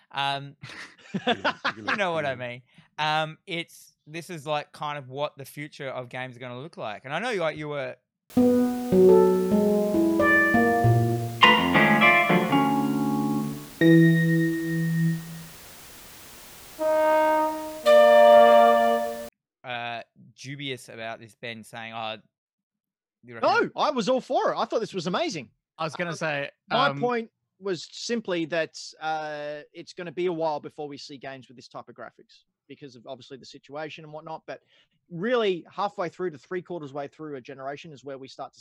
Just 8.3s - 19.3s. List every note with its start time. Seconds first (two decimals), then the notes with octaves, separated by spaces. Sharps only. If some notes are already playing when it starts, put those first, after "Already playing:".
8.37 B3
8.92 F#3
9.09 A4
9.52 G#3
9.94 E4
10.20 D5
10.54 A#3
10.84 A#2
11.43 D3 A3 F4 B4 A#5 C6
11.58 F2
11.74 D#3 F3 G#3 A3 C#4 D4
12.01 F4 D5 E5
12.29 D3 F3 F#3 A3
12.50 D2 C#4
13.81 E3 A#6
16.80 D#4
17.86 A#3 D5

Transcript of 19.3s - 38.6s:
uh dubious about this, Ben, saying, "Oh, No, I was all for it. I thought this was amazing. I was going to say, My um, point was simply that uh, it's going to be a while before we see games with this type of graphics because of obviously the situation and whatnot. But really, halfway through to three quarters way through a generation is where we start to